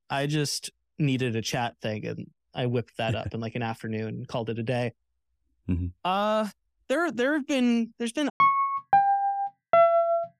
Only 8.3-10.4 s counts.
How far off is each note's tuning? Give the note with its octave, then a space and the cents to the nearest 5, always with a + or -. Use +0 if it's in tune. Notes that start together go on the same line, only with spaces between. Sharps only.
C#6 -15
G5 +25
E5 +40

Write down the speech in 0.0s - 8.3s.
I just needed a chat thing and I whipped that up in like an afternoon and called it a day. Mm-hmm. Uh, there, there have been, there's been